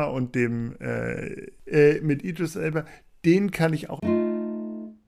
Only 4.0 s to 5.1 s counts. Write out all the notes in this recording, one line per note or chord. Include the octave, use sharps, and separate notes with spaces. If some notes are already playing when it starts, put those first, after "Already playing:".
A3 D#4 F4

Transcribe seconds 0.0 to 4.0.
und dem äh, äh, mit Idris Elba, den kann ich auch